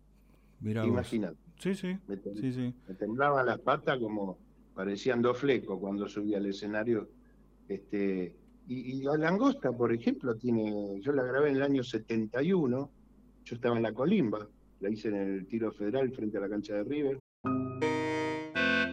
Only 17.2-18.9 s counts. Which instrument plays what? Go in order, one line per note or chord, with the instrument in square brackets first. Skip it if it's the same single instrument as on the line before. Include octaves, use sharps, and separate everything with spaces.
[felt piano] G#1 C3 D#6
[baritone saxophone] D#3
[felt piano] F2 [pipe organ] A3 B4 C5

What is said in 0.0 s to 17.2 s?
Mirá. Imagínate. Sí, sí, Me, sí, sí. me temblaban las patas como parecían dos flecos cuando subía al escenario. Este, y, y la langosta, por ejemplo, tiene, yo la grabé en el año 71, yo estaba en la colimba, la hice en el tiro federal frente a la cancha de River.